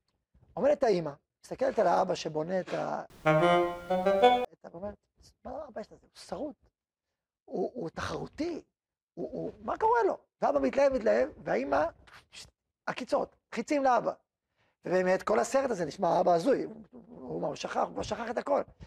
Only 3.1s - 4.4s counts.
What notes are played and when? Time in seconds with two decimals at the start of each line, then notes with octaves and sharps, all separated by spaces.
3.26 D#3
3.41 F3
3.90 F#3
4.05 G3
4.23 B3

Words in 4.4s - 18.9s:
את ה... אומרת, מה האבא יש לזה? הוא שרוט, הוא, הוא תחרותי, הוא, הוא, מה קורה לו? ואבא מתלהב, מתלהב, והאימא, עקיצות, חיצים לאבא. ובאמת כל הסרט הזה נשמע אבא הזוי, הוא, הוא, הוא שכח, הוא שכח את הכל.